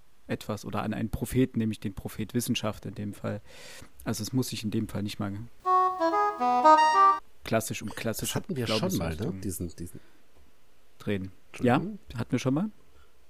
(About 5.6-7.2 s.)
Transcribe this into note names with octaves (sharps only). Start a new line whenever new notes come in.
F#4
E4
G#4
B3
D#4
A#5
G4